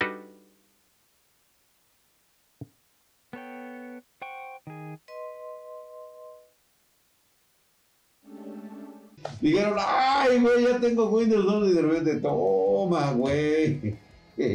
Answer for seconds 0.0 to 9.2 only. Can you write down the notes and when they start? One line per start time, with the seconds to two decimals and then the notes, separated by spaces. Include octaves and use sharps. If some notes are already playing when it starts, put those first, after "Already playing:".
0.01 G3 D4 D#4 F#4 A4 B4
3.33 B3 A4 C#5 G5
4.22 C5 F#5 G5 C#6
4.67 D#3 G#4
5.08 B4 D#5 C6
8.21 G#3 A3 C#4 D4 G4 A4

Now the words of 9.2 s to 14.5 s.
Dijeron, ay, güey, ya tengo Windows 11 y de repente, toma, güey.